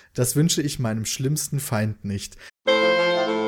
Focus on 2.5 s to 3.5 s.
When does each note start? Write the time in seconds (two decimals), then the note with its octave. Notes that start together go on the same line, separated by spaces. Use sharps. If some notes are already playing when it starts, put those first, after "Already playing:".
2.68 A2 C5
2.82 F3
2.98 F3
3.13 A2
3.27 A2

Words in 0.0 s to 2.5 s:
das wünsche ich meinem schlimmsten Feind nicht.